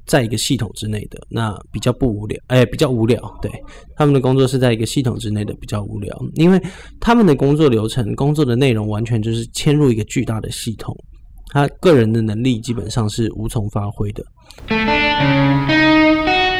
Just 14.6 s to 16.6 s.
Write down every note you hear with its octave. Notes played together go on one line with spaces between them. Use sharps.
A3
D4
C#3
D#4
F#4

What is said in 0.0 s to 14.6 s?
在一个系统之内的那比较不无聊，哎，比较无聊。对，他们的工作是在一个系统之内的比较无聊，因为他们的工作流程、工作的内容完全就是嵌入一个巨大的系统，他个人的能力基本上是无从发挥的。